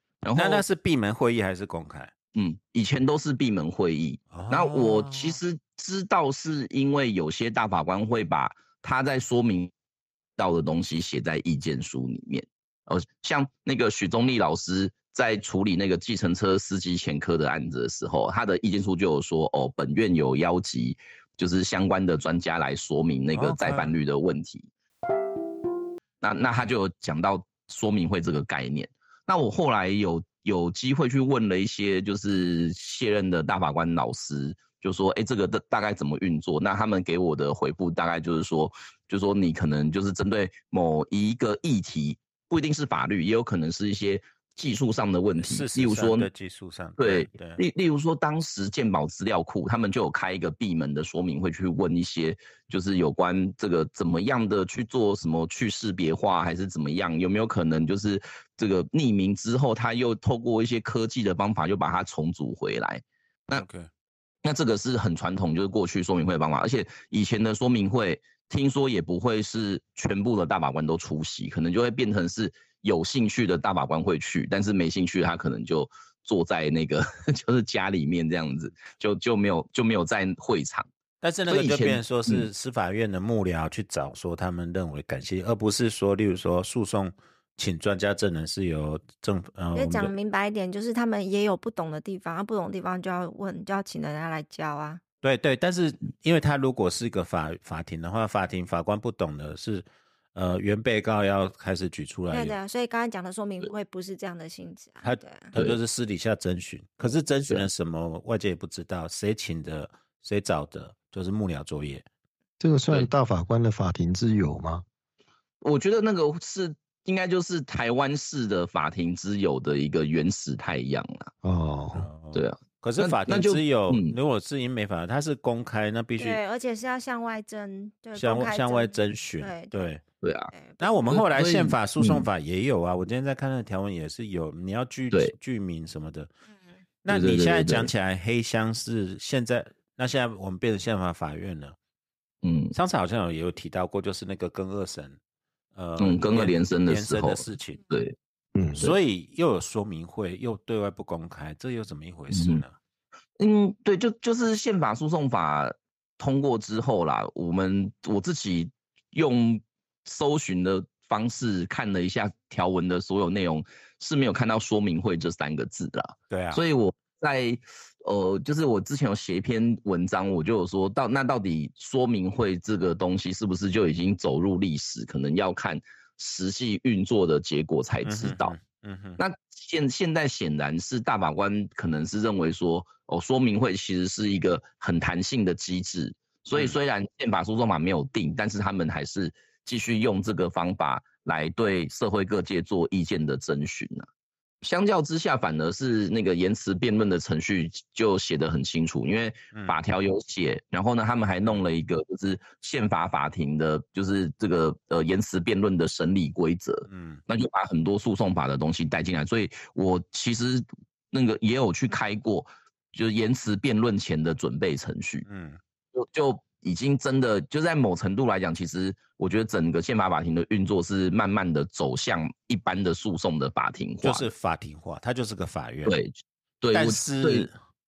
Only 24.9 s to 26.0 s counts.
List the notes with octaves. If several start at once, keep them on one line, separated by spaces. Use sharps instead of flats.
F5
G4 E5
E4
F4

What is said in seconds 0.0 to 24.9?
然后那那是闭门会议还是公开？嗯，以前都是闭门会议。哦那我其实知道，是因为有些大法官会把他在说明到的东西写在意见书里面。呃，像那个许宗力老师在处理那个计程车司机前科的案子的时候，他的意见书就有说，哦，本院有邀集就是相关的专家来说明那个再犯率的问题。